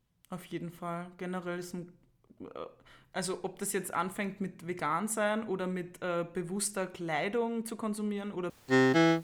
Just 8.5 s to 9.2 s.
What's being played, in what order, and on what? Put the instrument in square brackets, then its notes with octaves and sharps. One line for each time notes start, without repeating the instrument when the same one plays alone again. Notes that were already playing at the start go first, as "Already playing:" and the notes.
[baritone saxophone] C3
E3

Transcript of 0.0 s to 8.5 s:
Auf jeden Fall. Generell ist ein, also ob das jetzt anfängt mit Vegansein oder mit äh, bewusster Kleidung zu konsumieren oder